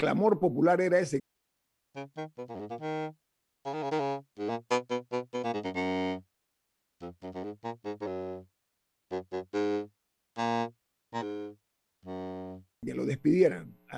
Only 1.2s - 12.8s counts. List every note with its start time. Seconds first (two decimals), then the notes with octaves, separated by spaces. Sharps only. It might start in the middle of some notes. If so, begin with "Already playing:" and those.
1.96 C#3
2.17 D#3
2.38 B2
2.49 A#2
2.55 F#2
2.60 G#2
2.70 A#2
2.80 D#3
3.65 C#3
3.74 D#3
3.83 C#3
3.91 D#3
4.00 C#3
4.39 G#2
4.49 A#2
4.70 B2
4.90 B2
5.12 B2
5.34 B2
5.44 A#2
5.54 G#2
5.64 F#2
5.75 F#2
7.02 F2
7.23 F#2
7.34 F#2
7.44 G#2
7.64 A#2
7.85 G#2
8.01 G#2
8.07 F#2
9.12 F#2
9.32 F#2
9.53 G#2
10.38 A#2
11.14 A#2
11.22 G#2
12.06 F#2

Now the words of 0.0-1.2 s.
clamor popular era ese,